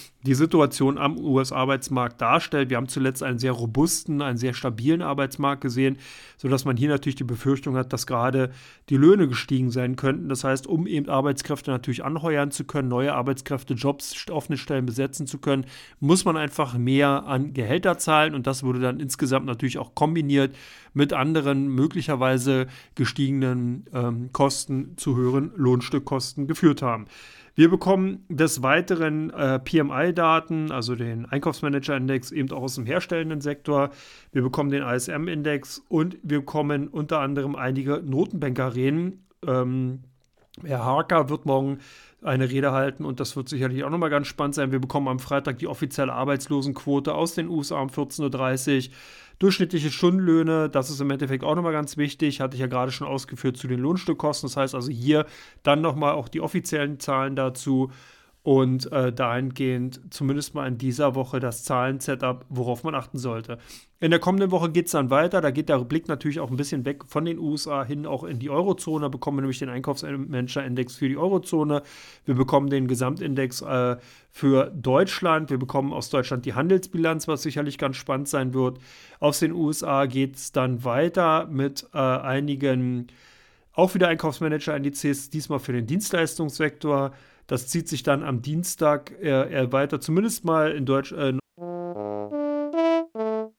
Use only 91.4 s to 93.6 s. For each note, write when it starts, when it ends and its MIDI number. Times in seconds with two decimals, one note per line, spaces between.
91.59 91.91 53
91.95 92.24 44
92.32 92.68 62
92.73 92.99 64
93.16 93.42 57